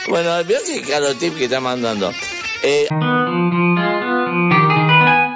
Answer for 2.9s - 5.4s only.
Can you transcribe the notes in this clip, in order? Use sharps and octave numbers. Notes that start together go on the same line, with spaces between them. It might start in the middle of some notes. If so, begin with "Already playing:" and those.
Already playing: D#3
B3
F3
F3
G#3 F4
B3
F3
D#3 G4
G#4
D#3
B4
B3
G#5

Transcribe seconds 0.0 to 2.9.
bueno, veo que claro tip que está mandando. Eh,